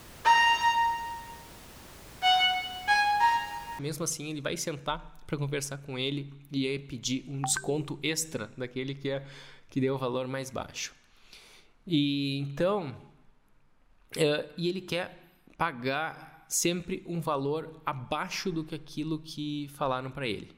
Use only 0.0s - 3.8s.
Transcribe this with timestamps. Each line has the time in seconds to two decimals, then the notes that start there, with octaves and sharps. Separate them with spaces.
0.25 A#5
2.22 F#5
2.88 G#5
3.20 A#5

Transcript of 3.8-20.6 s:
Mesmo assim, ele vai sentar para conversar com ele e pedir um desconto extra daquele que, é, que deu o valor mais baixo. E então, é, e ele quer pagar sempre um valor abaixo do que aquilo que falaram para ele.